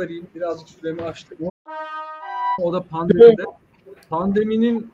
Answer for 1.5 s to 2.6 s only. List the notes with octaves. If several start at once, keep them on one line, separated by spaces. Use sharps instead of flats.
D#4
F#4 G5 B5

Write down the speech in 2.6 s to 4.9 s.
o da pandemide. Pandeminin